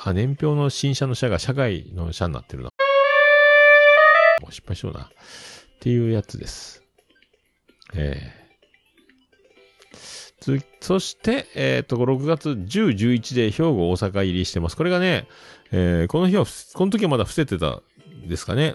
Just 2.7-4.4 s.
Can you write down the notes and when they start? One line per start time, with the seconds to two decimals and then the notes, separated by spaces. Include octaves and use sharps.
2.80 C#5
3.04 D5
3.97 D#5
4.14 E5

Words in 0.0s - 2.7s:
あ、年表の新車の車が社外の車になってるな。